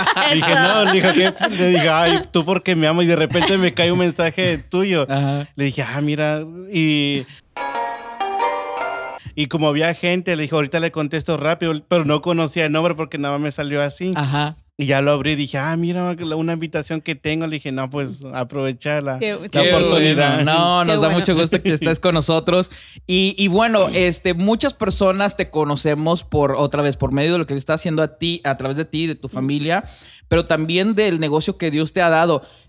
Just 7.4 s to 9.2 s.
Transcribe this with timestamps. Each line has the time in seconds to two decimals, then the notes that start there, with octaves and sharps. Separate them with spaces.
7.57 C#3 F4 C#5
7.75 A#3
8.20 G4
8.39 A#4 B4 D5 C6
8.77 C3 F5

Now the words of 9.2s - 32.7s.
y como había gente, le dije, ahorita le contesto rápido, pero no conocía el nombre porque nada más me salió así. Ajá. Y ya lo abrí y dije, ah, mira, una invitación que tengo. Le dije, no, pues aprovechar la, Qué- la qué oportunidad. bueno. No, Qué nos da bueno. mucho gusto que estés con nosotros. Y, y bueno, este, muchas personas te conocemos por otra vez, por medio de lo que está haciendo a ti, a través de ti, de tu familia, pero también del negocio que Dios te ha dado.